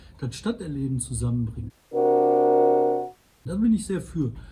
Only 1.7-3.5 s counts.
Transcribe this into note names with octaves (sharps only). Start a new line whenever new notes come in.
C3 D4 F#4 A#4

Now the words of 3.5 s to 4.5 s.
Da bin ich sehr für.